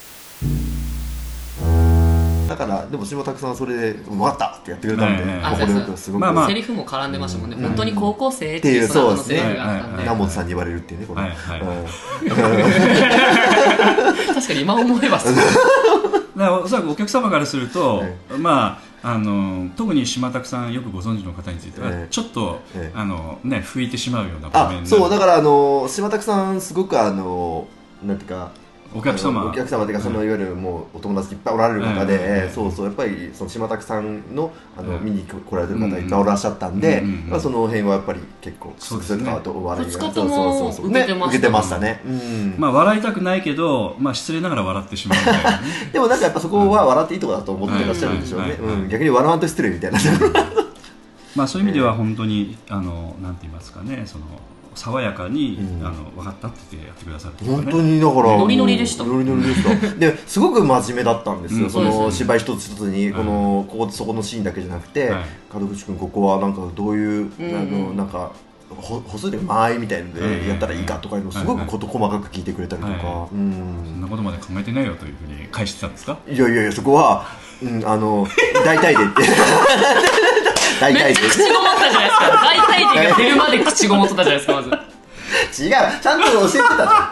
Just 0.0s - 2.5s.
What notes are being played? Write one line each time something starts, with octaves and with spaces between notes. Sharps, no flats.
A#1 D3
E2